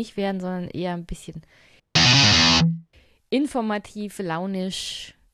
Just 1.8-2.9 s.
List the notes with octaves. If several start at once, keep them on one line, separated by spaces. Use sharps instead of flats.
E2
B2
C#3
G#2
E2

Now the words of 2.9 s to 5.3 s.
informativ, launisch